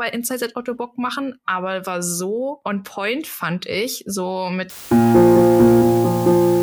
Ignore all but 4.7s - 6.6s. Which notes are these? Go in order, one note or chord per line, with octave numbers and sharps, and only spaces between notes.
A#2
F3
F3
A#2
A#2
F3
F3